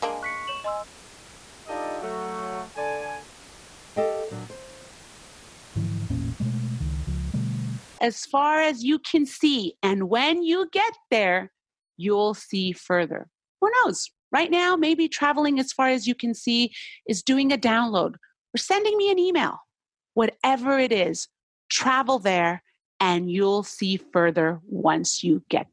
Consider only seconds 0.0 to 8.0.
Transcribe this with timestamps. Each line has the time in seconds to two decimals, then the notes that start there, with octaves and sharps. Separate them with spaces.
0.02 G#3 A#3 D4 G#5
0.23 C#6 F#6 B6 C#7
0.47 C#5 E7 F#7
0.64 D#5 G#5 C6 E6
1.67 D4 D#4 F4 G4 A4 D#5
2.01 F#3 A3 F#4
2.76 D3 A4 D5 G#5
3.96 G4 A4 A#4 D#5 F5 G5
4.31 A#2 F#3 D4
4.50 C5
5.76 G#2 D3 E3 F3
6.10 E1 A1 A#2 C#4
6.40 B2 G#3 A3
6.80 C#2 D#3
7.07 C#2 F3
7.34 B2 D3 G3 A3